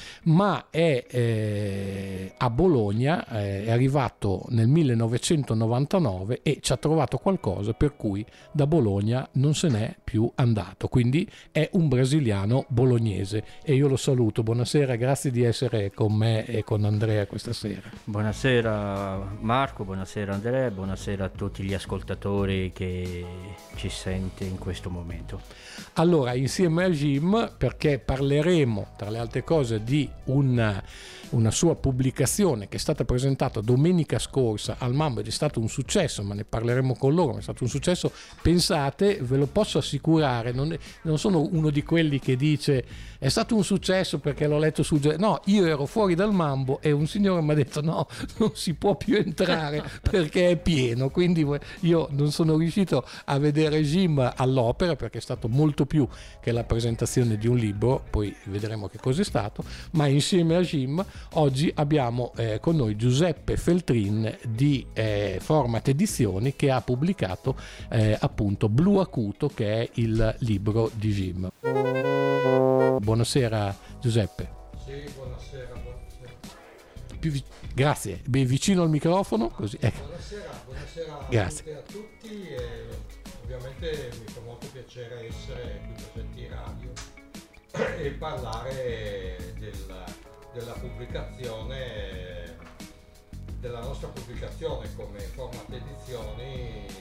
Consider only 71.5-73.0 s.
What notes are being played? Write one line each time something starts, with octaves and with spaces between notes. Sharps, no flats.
C3 A#4
G#4
B4
C5
C#3 B4
C3
A#4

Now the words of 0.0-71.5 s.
ma è eh, a Bologna, eh, è arrivato nel 1999 e ci ha trovato qualcosa per cui da Bologna non se n'è più andato, quindi è un brasiliano bolognese. E io lo saluto, buonasera, grazie di essere con me e con Andrea questa sera. Buonasera Marco, buonasera Andrea, buonasera a tutti gli ascoltatori che ci sente in questo momento. Allora, insieme a Jim, perché parleremo tra le altre cose di una, una sua pubblicazione che è stata presentata domenica scorsa al Mambo ed è stato un successo, ma ne parleremo con loro, ma è stato un successo, pensate, ve lo posso assicurare, non, è, non sono uno di quelli che dice è stato un successo perché l'ho letto su... No, io ero fuori dal Mambo e un signore mi ha detto no, non si può più entrare perché è pieno, quindi io non sono riuscito a vedere Jim all'opera perché è stato molto più che la presentazione di un libro, poi vedremo che cosa è stato, ma insieme a Jim oggi abbiamo eh, con noi Giuseppe Feltrin di eh, Format Edizioni che ha pubblicato eh, appunto Blu Acuto che è il libro di Jim.